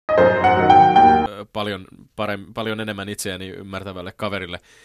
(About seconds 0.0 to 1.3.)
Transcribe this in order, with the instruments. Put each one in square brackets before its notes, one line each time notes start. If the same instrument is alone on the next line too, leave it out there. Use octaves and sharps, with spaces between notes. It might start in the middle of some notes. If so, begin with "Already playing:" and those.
[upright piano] D#5
F#2 C5
F#5
D#3 F#3
G5
D#2 G5